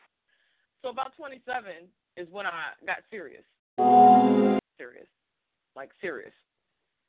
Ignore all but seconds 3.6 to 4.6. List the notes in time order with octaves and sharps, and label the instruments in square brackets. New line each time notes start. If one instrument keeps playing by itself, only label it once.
[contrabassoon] B2 [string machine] G#3 C4 F5 [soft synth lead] G#4 [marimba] F#5